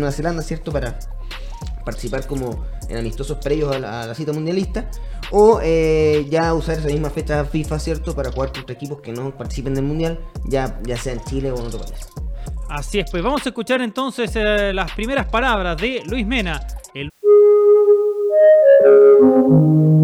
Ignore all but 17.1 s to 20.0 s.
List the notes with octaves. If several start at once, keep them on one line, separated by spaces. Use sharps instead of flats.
G#4
D#5
C#5
G#4
C4
D#3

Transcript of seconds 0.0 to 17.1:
Nueva Zelanda, ¿cierto? Para participar como en amistosos previos a la, cita mundialista, o eh, ya usar esa misma fecha FIFA, ¿cierto? Para jugar contra equipos que no participen del Mundial, ya, ya sea en Chile o en otro país. Así es, pues vamos a escuchar entonces eh, las primeras palabras de Luis Mena, el